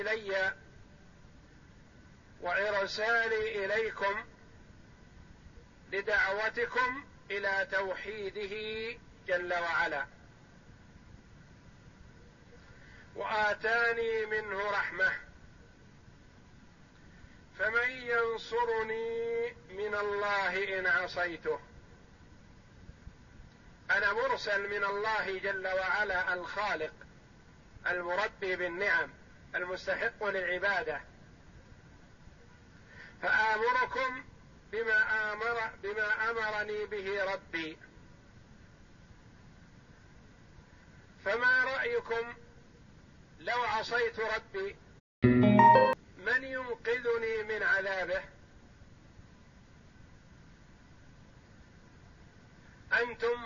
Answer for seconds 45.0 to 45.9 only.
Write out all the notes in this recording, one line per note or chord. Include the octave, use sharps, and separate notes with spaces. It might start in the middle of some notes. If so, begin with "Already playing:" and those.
B2
G#3
A#5
C5